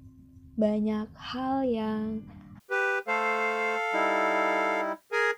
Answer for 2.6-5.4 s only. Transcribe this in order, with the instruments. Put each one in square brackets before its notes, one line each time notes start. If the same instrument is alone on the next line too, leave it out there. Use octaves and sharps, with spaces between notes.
[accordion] G4 B4
[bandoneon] A3 C5 [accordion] A4 F5
[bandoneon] G3 D#4 E4
[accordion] G#4 A#4 G#5